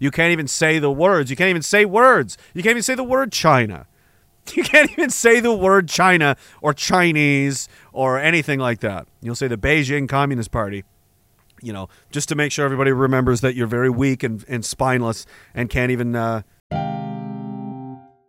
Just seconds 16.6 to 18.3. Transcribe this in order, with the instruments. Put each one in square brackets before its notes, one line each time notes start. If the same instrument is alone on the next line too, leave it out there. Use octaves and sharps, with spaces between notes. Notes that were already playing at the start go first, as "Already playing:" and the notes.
[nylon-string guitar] C3 [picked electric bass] D#3 [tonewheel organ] G#3 [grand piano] F5 G5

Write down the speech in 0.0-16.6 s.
You can't even say the words. You can't even say words. You can't even say the word China. You can't even say the word China or Chinese or anything like that. You'll say the Beijing Communist Party, you know, just to make sure everybody remembers that you're very weak and, and spineless and can't even, uh,